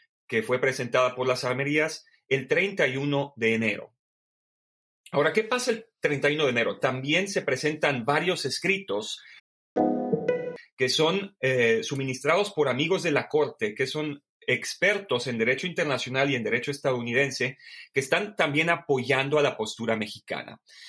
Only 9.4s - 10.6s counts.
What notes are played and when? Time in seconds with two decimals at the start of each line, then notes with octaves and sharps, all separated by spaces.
9.76 G#2 F3 B3 D#4
10.28 B4